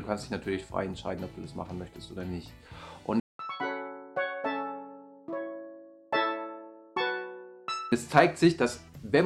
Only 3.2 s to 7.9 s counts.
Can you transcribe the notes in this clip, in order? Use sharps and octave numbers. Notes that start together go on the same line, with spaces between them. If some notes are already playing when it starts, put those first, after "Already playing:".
E6
C#6
C#4 F#4 A4 C#5 F#5 B5
C#5 F#5
C#4 A4 C#5 E5 A5
E4 C#5
E4 A4 C#5 E5 A5
F#4 B4 A5 C#6
E6